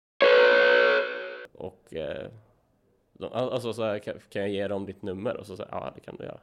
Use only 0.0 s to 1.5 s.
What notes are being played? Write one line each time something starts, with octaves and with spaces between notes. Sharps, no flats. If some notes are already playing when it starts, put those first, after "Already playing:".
B4 C#5